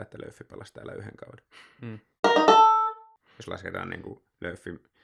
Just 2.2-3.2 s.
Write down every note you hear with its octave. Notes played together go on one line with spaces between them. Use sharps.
A#4
D#4
A4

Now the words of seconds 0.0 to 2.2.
että Löffi pelasi täällä yhden kauden. Mm.